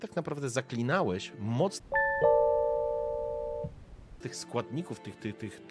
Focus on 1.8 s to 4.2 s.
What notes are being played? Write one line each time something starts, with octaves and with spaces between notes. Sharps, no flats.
C#5 A5 A6
A#4 C5 D5 A5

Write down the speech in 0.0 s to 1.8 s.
tak naprawdę zaklinałeś moc